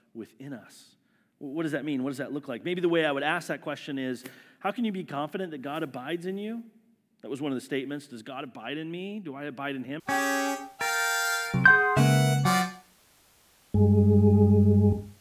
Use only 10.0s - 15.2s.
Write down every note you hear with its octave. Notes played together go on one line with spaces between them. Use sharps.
C#4 G4 G#4 G5
A#4 F5 G5 A6
C3 F#3
G#4 F#5 C6 G6
C#3 G#3 A#3 A#4 B4 E5 F#5
F3 F#3 D5 F#5
G2 G#3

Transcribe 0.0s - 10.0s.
within us. What does that mean? What does that look like? Maybe the way I would ask that question is how can you be confident that God abides in you? That was one of the statements. Does God abide in me? Do I abide in him?